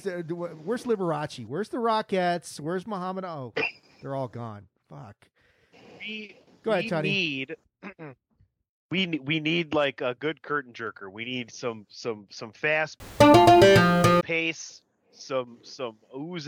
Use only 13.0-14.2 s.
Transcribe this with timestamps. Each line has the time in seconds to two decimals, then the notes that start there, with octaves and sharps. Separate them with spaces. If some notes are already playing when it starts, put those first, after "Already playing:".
13.20 D4
13.34 F4
13.47 F4
13.62 G3
13.76 F3
14.04 F3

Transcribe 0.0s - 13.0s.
uh, where's Liberace? Where's the Rockettes? Where's Muhammad? Oh, they're all gone. Fuck. we Go ahead, we Tony. Need, we we need like a good curtain jerker. We need some some some fast